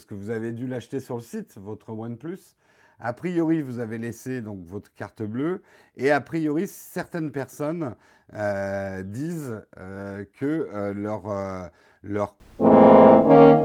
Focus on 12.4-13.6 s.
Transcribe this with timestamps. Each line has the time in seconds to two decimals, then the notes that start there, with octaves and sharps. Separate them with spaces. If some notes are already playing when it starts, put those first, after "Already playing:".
12.61 F2 A2 E3 G#3 A#3 C4
13.26 D#3 A#3 C#4